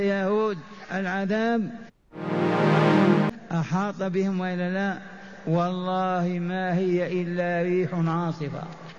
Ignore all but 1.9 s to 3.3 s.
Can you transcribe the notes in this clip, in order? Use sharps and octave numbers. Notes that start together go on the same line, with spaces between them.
A#2 D#3 F3 G3 G#3